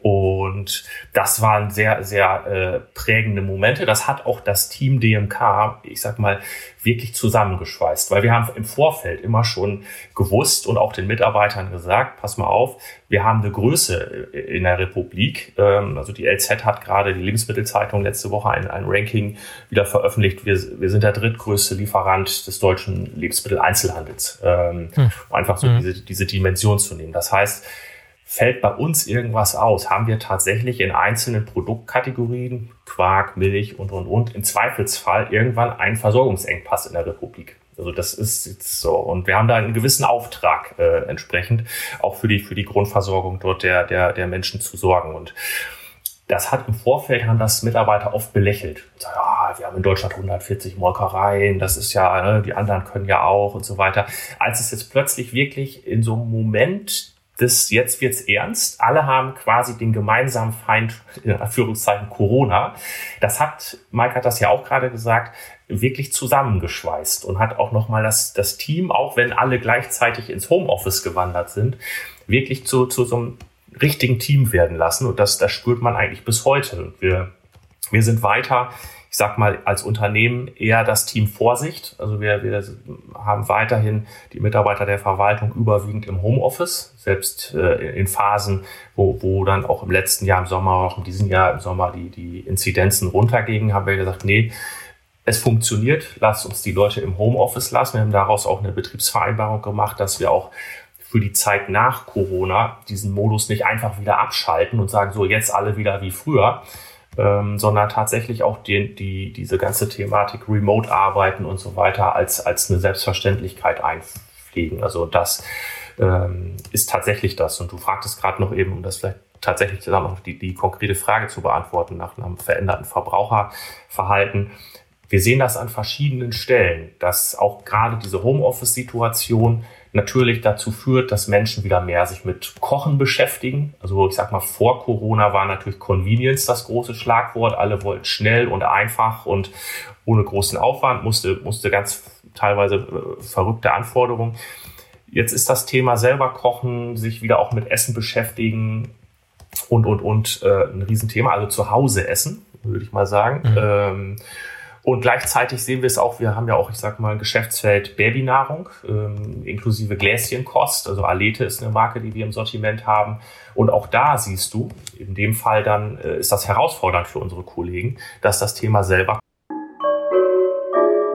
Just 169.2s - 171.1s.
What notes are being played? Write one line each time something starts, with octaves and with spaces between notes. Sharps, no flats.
D#4
D5 C#6
E4 F#4 G4 A#4 C#5
D#4 F4 G#4 D5 E5 D6